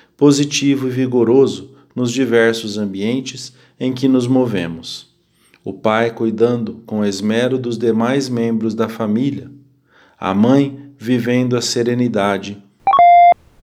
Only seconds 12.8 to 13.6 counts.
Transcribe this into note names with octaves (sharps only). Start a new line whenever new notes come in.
G5
C#6
F5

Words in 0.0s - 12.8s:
positivo e vigoroso nos diversos ambientes em que nos movemos. O pai cuidando com esmero dos demais membros da família, a mãe vivendo a serenidade,